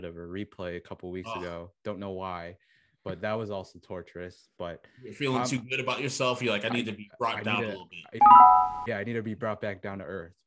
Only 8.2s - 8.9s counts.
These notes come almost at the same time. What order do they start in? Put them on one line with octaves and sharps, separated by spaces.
G#5 D#6 B5 E6 F#5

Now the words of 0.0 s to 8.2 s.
of a replay a couple weeks oh. ago. Don't know why, but that was also torturous. But You're feeling Um, too good about yourself. You're like, I need to be brought I down need a little bit.